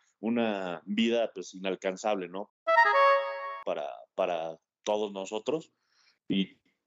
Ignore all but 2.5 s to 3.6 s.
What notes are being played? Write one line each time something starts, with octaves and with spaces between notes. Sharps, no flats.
E5
A#5
G#4
C#5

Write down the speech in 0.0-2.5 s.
una vida pues inalcanzable, ¿no?